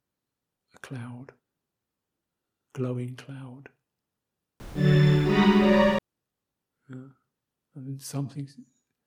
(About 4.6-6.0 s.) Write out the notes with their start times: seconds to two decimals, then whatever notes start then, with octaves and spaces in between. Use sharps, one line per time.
4.73 D3 F#3 A6
5.23 G3 G#3 F#4 A#5 B5 D#6
5.57 C#5 D5 A#5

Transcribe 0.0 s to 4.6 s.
a cloud, glowing cloud.